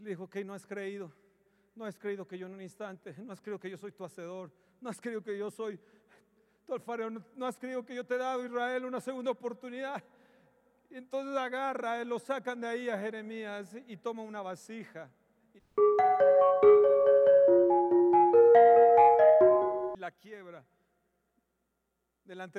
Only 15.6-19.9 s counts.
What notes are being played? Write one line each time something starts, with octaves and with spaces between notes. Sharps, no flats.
G#4
F#5
C#5
C#6
G#4
C#5
C#5
C#5
F4
G#5
F4
G#5
A#4
F5
A#4
G#5
D#5
F#4
F#4